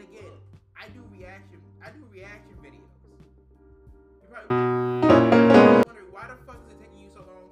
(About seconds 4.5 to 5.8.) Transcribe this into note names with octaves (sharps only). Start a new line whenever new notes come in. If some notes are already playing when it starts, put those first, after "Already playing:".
Already playing: B2
D#4
A#2 C#4 E4
A#3 C#4
C#4
G#3 B3